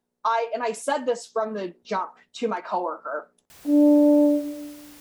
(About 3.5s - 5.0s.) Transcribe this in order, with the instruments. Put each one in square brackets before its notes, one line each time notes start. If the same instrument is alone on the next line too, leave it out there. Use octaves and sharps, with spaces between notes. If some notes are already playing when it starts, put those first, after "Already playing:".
[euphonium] D4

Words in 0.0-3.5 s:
I and I said this from the jump to my coworker.